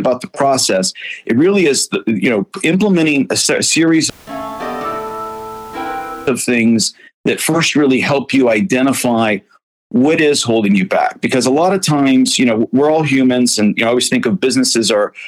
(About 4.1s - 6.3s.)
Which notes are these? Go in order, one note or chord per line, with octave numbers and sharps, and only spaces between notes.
A3 C#4 F5
B3 G4 A4 D5 D#5
A2 A4
C4 E4 A#4 B4 G5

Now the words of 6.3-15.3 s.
of things that first really help you identify what is holding you back because a lot of times you know we're all humans and you know, i always think of businesses are